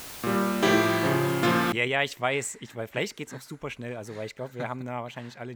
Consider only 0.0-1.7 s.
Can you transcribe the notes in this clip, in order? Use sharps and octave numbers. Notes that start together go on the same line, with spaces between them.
A#2 G3
A2 F3 E4 G4
C#3 F3
A#2 F3 F4